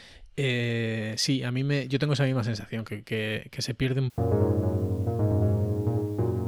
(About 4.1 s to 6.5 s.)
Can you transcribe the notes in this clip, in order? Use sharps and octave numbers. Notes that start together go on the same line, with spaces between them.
F#2 A#2
G#2
F#2 A#2
F#2
A#2
G#2
F#2
G#2
A#2
G#2
F#2 A#2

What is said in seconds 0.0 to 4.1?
eh, sí, a mí me, yo tengo esa misma sensación, que, que, se pierde un